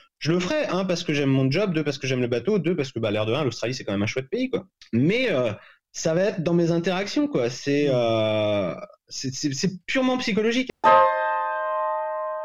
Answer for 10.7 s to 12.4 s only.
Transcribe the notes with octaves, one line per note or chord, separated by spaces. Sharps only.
C5 D#5 A5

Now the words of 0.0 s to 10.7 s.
je le ferai un parce que j'aime mon job, deux parce que j'aime le bateau, deux parce que bah l'air de rien l'Australie c'est quand même un chouette pays quoi. Mais euh, ça va être dans mes interactions quoi. C'est euh, c'est- c'est c'est purement psychologique.